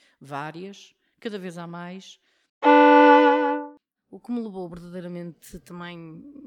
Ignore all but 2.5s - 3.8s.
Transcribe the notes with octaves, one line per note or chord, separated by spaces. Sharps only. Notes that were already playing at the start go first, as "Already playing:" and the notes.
D4 B4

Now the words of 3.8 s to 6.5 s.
O que me levou verdadeiramente também